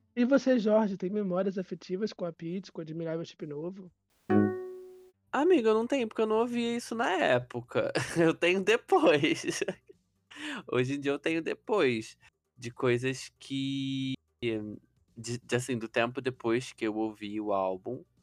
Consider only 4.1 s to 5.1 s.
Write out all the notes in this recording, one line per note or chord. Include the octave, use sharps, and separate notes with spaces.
G#2 F#4